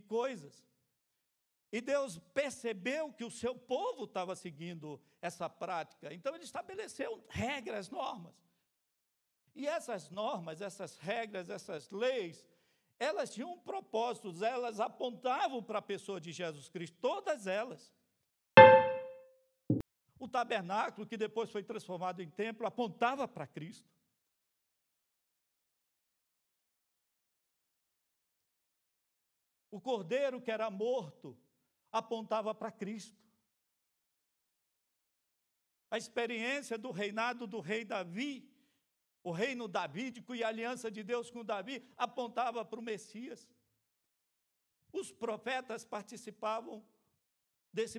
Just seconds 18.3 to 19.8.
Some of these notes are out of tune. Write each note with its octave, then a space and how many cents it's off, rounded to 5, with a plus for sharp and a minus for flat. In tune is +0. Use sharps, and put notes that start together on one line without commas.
C5 +0 A5 +0